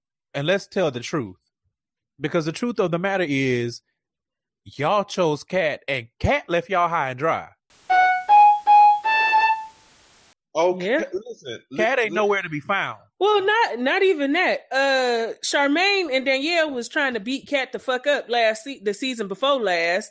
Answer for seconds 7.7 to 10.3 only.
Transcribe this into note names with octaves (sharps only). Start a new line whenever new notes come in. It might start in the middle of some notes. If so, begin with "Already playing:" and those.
F#5
G#5
G#5
A5